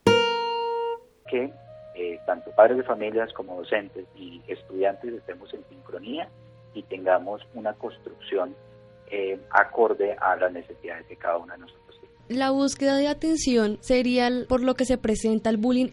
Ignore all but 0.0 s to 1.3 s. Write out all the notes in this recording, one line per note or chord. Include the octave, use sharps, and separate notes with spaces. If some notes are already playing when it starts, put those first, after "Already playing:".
A#4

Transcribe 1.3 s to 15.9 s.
que eh, tanto padres de familias como docentes y estudiantes estemos en sincronía y tengamos una construcción eh, acorde a las necesidades de cada uno de nosotros. ¿La búsqueda de atención sería por lo que se presenta el bullying